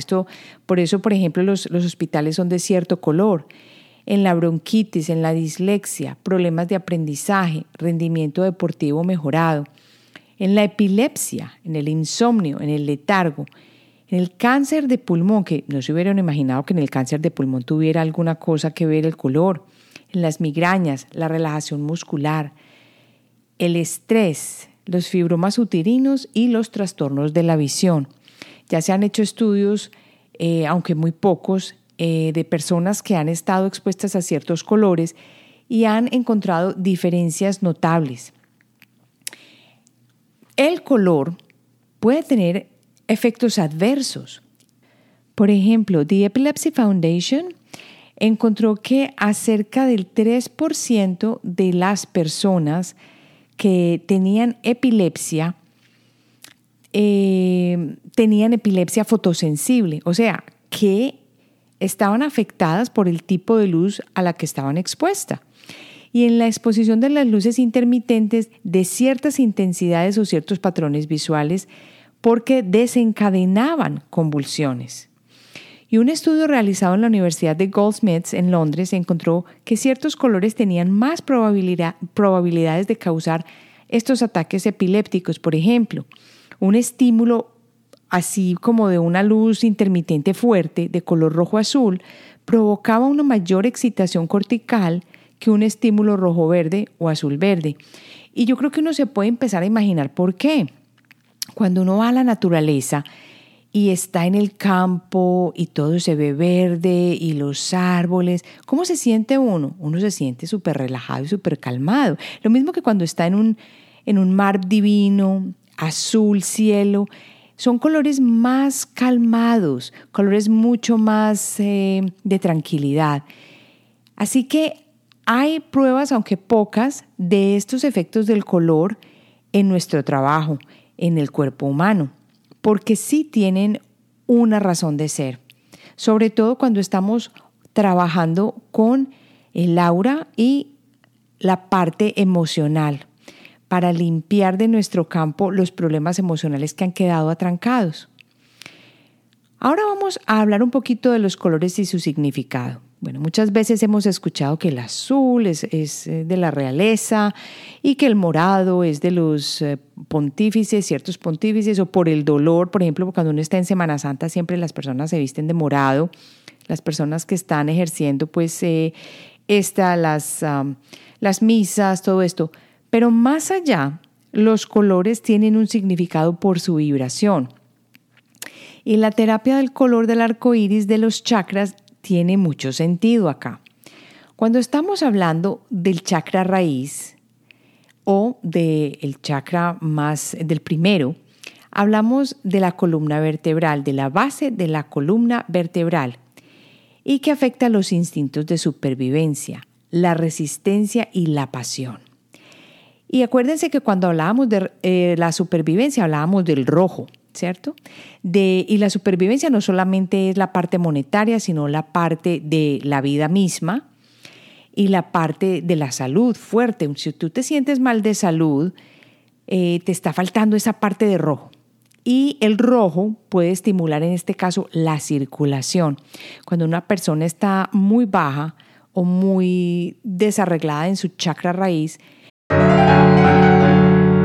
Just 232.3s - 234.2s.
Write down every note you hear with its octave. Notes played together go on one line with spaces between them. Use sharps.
F#2 D3 F#3 D#5
E5
F5
G5
F#2 D3 F#3 G#5
F#5
F#2 D3 F#3 G5
G5
F#5
F#2 D3 F#3 F5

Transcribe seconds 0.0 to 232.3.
Esto, por eso, por ejemplo, los, los hospitales son de cierto color, en la bronquitis, en la dislexia, problemas de aprendizaje, rendimiento deportivo mejorado, en la epilepsia, en el insomnio, en el letargo, en el cáncer de pulmón, que no se hubieran imaginado que en el cáncer de pulmón tuviera alguna cosa que ver el color, en las migrañas, la relajación muscular, el estrés, los fibromas uterinos y los trastornos de la visión. Ya se han hecho estudios, eh, aunque muy pocos, eh, de personas que han estado expuestas a ciertos colores y han encontrado diferencias notables. El color puede tener efectos adversos. Por ejemplo, The Epilepsy Foundation encontró que acerca del 3% de las personas que tenían epilepsia eh, tenían epilepsia fotosensible, o sea, que estaban afectadas por el tipo de luz a la que estaban expuestas y en la exposición de las luces intermitentes de ciertas intensidades o ciertos patrones visuales porque desencadenaban convulsiones. Y un estudio realizado en la Universidad de Goldsmiths en Londres encontró que ciertos colores tenían más probabilidades de causar estos ataques epilépticos. Por ejemplo, un estímulo así como de una luz intermitente fuerte de color rojo-azul provocaba una mayor excitación cortical que un estímulo rojo-verde o azul-verde. Y yo creo que uno se puede empezar a imaginar por qué. Cuando uno va a la naturaleza y está en el campo y todo se ve verde y los árboles, ¿cómo se siente uno? Uno se siente súper relajado y súper calmado. Lo mismo que cuando está en un, en un mar divino, azul, cielo. Son colores más calmados, colores mucho más eh, de tranquilidad. Así que hay pruebas, aunque pocas, de estos efectos del color en nuestro trabajo, en el cuerpo humano, porque sí tienen una razón de ser, sobre todo cuando estamos trabajando con el aura y la parte emocional para limpiar de nuestro campo los problemas emocionales que han quedado atrancados. Ahora vamos a hablar un poquito de los colores y su significado. Bueno, muchas veces hemos escuchado que el azul es, eh, de la realeza y que el morado es de los eh, pontífices, ciertos pontífices, o por el dolor, por ejemplo, cuando uno está en Semana Santa siempre las personas se visten de morado, las personas que están ejerciendo pues eh, las, las misas, todo esto. Pero más allá, los colores tienen un significado por su vibración. Y la terapia del color del arco iris de los chakras tiene mucho sentido acá. Cuando estamos hablando del chakra raíz o del chakra más del primero, hablamos de la columna vertebral, de la base de la columna vertebral y que afecta los instintos de supervivencia, la resistencia y la pasión. Y acuérdense que cuando hablábamos de eh, la supervivencia hablábamos del rojo, ¿cierto? Y la supervivencia no solamente es la parte monetaria, sino la parte de la vida misma y la parte de la salud fuerte. Si tú te sientes mal de salud, eh, te está faltando esa parte de rojo. Y el rojo puede estimular en este caso la circulación. Cuando una persona está muy baja o muy desarreglada en su chakra raíz,